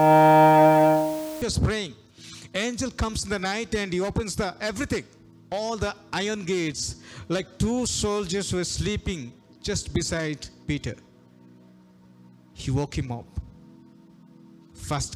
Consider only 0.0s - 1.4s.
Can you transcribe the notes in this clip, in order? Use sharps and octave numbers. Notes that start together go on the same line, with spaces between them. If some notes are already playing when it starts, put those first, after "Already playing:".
Already playing: D#3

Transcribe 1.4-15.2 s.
was praying. Angel comes in the night and he opens the everything, all the iron gates. Like two soldiers were sleeping just beside Peter. He woke him up. First